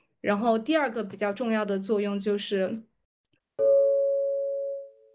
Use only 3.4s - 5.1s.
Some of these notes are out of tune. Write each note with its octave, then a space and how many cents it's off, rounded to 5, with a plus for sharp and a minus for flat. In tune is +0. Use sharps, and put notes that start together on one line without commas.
A4 +0 C#5 +0